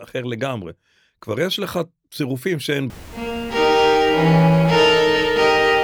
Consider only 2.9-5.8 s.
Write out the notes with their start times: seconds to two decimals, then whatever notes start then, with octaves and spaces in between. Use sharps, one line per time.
3.13 A#3
3.51 D#4 G4 A#4
4.14 E3 C#4
4.68 D#4 A4 A#4
5.36 G4 A#4 D#5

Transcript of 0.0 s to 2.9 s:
אחר לגמרי. כבר יש לך צירופים שאין